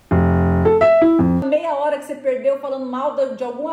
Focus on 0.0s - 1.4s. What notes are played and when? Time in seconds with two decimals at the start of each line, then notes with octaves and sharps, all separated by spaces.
0.11 F1
0.65 A4
0.81 E5
1.02 E4
1.19 F2